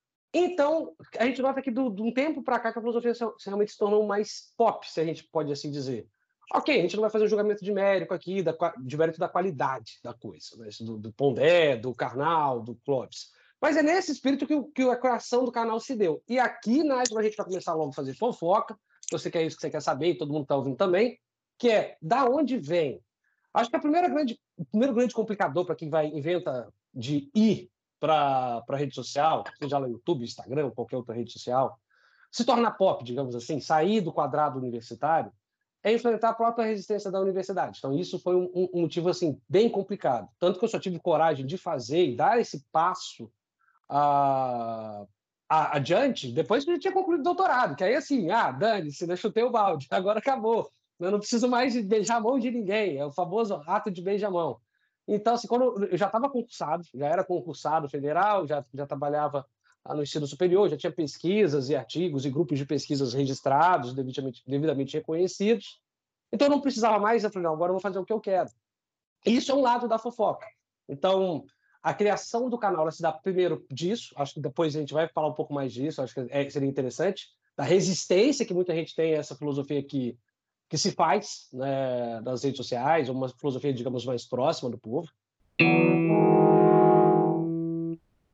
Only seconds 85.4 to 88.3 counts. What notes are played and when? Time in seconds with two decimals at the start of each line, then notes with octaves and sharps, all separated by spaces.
85.61 D3 E3 F#3 B3
86.06 D#3 G#3 F#4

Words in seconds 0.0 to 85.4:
Então, a gente nota que de um tempo para cá que a filosofia realmente se tornou mais pop, se a gente pode assim dizer. Ok, a gente não vai fazer um julgamento de mérito aqui, da, de mérito da qualidade da coisa, né? do, do Pondé, do Karnal, do Clóvis. Mas é nesse espírito que, que a criação do canal se deu. E aqui, na a gente vai começar logo a fazer fofoca, você quer isso que você quer saber, e todo mundo está ouvindo também, que é da onde vem. Acho que a primeira grande, o primeiro grande complicador para quem vai inventa de ir para a rede social, seja lá YouTube, Instagram, qualquer outra rede social, se tornar pop, digamos assim, sair do quadrado universitário, é enfrentar a própria resistência da universidade. Então, isso foi um, um, motivo assim bem complicado. Tanto que eu só tive coragem de fazer e dar esse passo a, a, adiante depois que eu tinha concluído o doutorado. Que aí, assim, ah, dane-se, eu chutei o balde, agora acabou. Eu não preciso mais beijar a mão de ninguém. É o famoso ato de beijamão. Então, assim, quando eu já estava concursado, já era concursado federal, já, já trabalhava no ensino superior, já tinha pesquisas e artigos e grupos de pesquisas registrados, devidamente, devidamente reconhecidos. Então, eu não precisava mais, eu falei, não, agora eu vou fazer o que eu quero. Isso é um lado da fofoca. Então, a criação do canal se dá primeiro disso, acho que depois a gente vai falar um pouco mais disso, acho que é, seria interessante, da resistência que muita gente tem a essa filosofia que, que se faz né, nas redes sociais, uma filosofia, digamos, mais próxima do povo.